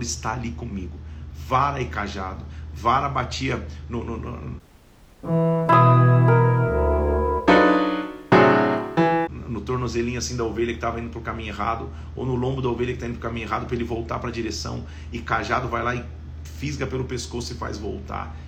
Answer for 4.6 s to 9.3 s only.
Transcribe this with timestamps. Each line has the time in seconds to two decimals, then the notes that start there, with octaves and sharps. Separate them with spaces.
5.25 E3
5.69 B2 E3 E4 D#6
6.28 A#4
6.69 D2
7.48 F#3 D4 D#4 F4 A4 B4
8.32 A2 C3 F#3 D4 F#4 G#4
8.97 E3